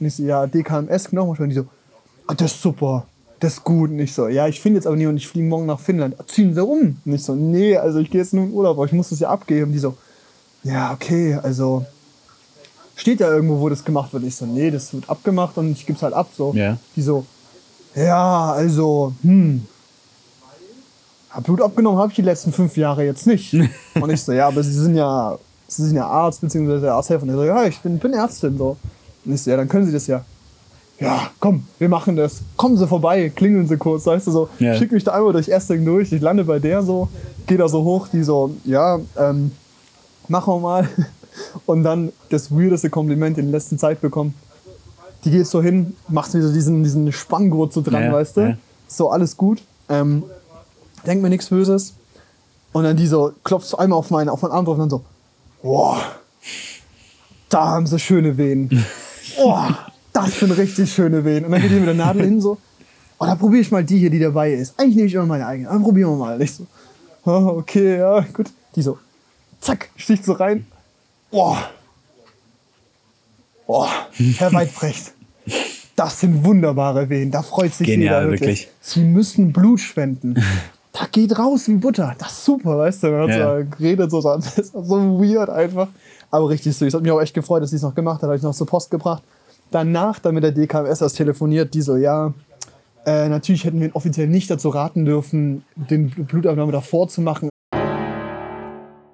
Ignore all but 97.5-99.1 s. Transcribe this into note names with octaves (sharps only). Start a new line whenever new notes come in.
D2 A2 G#3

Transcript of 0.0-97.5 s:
Und ich so, ja, DKMS, Knochenmark. Und die so, ah, das ist super, das ist gut. Und ich so, ja, ich finde jetzt aber nie und ich fliege morgen nach Finnland. Ziehen Sie um. Und ich so, nee, also ich gehe jetzt nur in Urlaub, aber ich muss das ja abgeben. Die so, ja, okay, also steht ja irgendwo, wo das gemacht wird. Ich so, nee, das wird abgemacht und ich gebe es halt ab. So. Ja. Die so, ja, also, hm. Hab Blut abgenommen habe ich die letzten fünf Jahre jetzt nicht. und ich so, ja, aber Sie sind ja, Sie sind ja Arzt bzw. Arzthelfer. Und er so, ja, ich bin, bin Ärztin. So. Und ich so, ja, dann können Sie das ja. Ja, komm, wir machen das. Kommen Sie vorbei, klingeln Sie kurz, weißt du so. Ja. Schick mich da einmal durch Ersting durch. Ich lande bei der so, gehe da so hoch, die so, ja, ähm, machen wir mal. Und dann das weirdeste Kompliment in der letzten Zeit bekommen. Die geht so hin, macht wieder diesen, diesen Spanngurt so dran, Ja, weißt du? ja. So, alles gut. Ähm, denkt mir nichts Böses. Und dann die so, klopft so einmal auf meinen, auf meinen Arm drauf und dann so, boah, da haben sie schöne Venen. Boah, das sind richtig schöne Venen. Und dann geht die mit der Nadel hin so, oh, da probiere ich mal die hier, die dabei ist. Eigentlich nehme ich immer meine eigene, aber probieren wir mal. Und ich so, oh, okay, ja, gut. Die so, zack, sticht so rein. Boah, boah, Herr Weidbrecht. Das sind wunderbare Venen, da freut sich Genial, jeder wirklich. wirklich. Sie müssen Blut spenden. Da geht raus wie Butter. Das ist super, weißt du? Dann hat Ja. sie geredet, so, das ist so weird einfach. Aber richtig süß. Hat mich auch echt gefreut, dass sie es noch gemacht hat. Habe ich noch zur Post gebracht. Danach dann mit der DKMS erst telefoniert, die so, ja, äh, natürlich hätten wir ihn offiziell nicht dazu raten dürfen, den Blutabnahme davor zu machen,